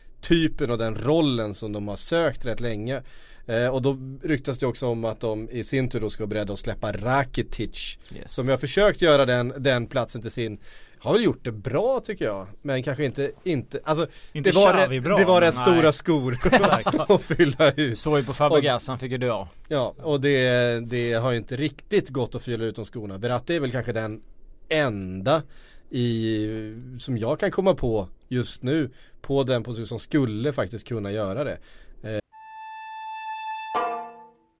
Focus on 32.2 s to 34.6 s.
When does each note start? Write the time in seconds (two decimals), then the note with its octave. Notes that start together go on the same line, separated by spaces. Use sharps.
32.34 A5
33.75 E3 A#3 B4